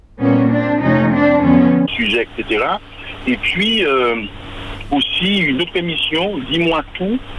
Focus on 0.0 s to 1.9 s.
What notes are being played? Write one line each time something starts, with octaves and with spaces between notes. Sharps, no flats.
A#2 G3 A#3 B3 C#4
C4 D4
F2 C3 F3 A3 C#4 D#4
C4 D4
F2 D3 F#3 B3 C#4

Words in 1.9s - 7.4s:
sujet, etc. Et puis, aussi une autre émission, Dis-moi tout,